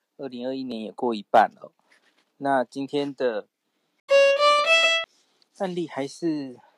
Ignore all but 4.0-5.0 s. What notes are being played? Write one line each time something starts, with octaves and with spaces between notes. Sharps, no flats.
C#5
D5
E5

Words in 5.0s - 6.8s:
案例还是